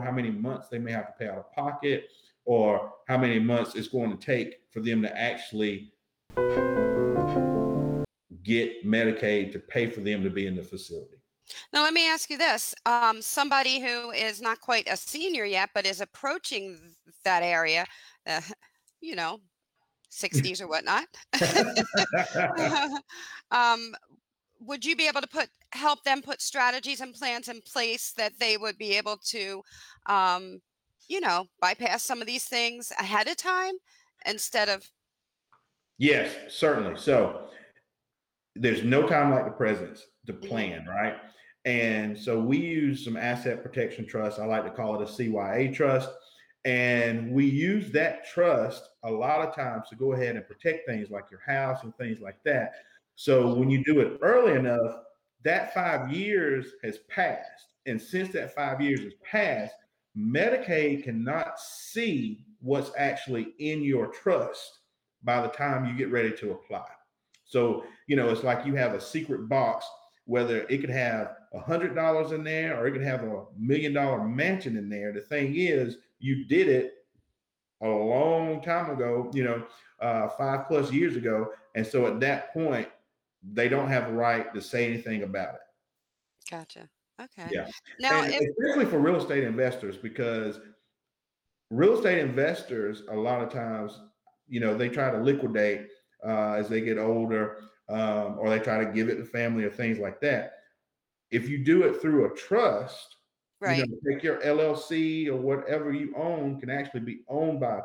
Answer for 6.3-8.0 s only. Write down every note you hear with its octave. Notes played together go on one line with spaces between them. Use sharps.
B2 B4
C4 C5
A3 B4
B2
D3 F4
C4 F4
A3
D3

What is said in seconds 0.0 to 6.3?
how many months they may have to pay out of pocket or how many months it's going to take for them to actually